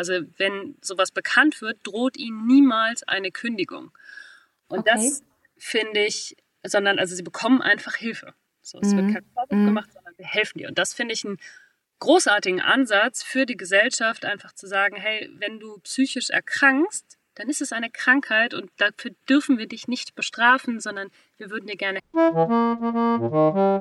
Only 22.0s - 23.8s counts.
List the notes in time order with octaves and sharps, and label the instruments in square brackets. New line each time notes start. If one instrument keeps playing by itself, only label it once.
[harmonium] E4
E3
A#3
A#3
A#3
A#2
D#3
G3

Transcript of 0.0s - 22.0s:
Also wenn sowas bekannt wird, droht ihnen niemals eine Kündigung. Und okay. das finde ich, sondern also sie bekommen einfach Hilfe. So, es mhm. wird kein Vorwurf mhm. gemacht, sondern wir helfen dir. Und das finde ich einen großartigen Ansatz für die Gesellschaft, einfach zu sagen, hey, wenn du psychisch erkrankst, dann ist es eine Krankheit und dafür dürfen wir dich nicht bestrafen, sondern wir würden dir gerne